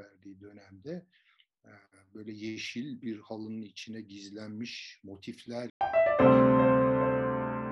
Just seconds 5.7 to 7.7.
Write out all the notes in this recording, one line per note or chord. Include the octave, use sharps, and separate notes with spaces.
G5
E5
D5
D2 C3 G3 C4 C5
C5
C5